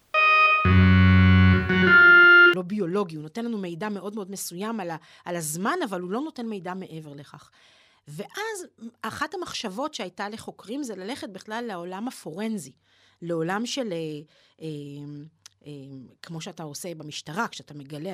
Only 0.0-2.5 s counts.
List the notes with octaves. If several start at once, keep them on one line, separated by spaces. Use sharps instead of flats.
D#5
F#2
F#3
F4